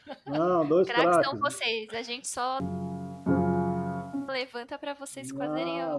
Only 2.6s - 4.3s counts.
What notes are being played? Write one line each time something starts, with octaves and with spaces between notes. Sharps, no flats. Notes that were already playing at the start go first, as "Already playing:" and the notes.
Already playing: F#2 C#3 F3
F#2 C#3 F3
C#4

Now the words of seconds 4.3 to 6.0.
levanta para vocês fazerem